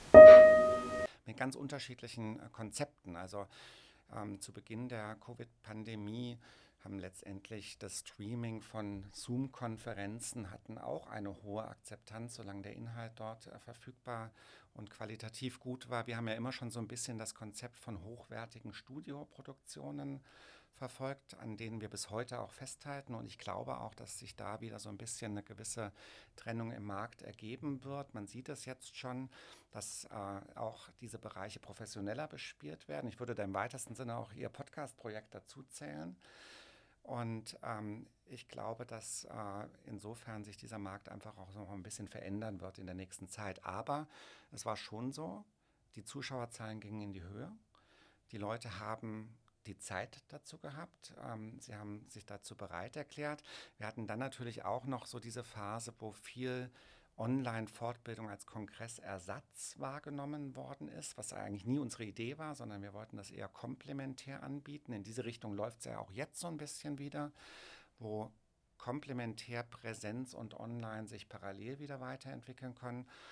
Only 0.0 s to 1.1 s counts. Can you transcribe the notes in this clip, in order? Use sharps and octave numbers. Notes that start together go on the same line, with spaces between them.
D#5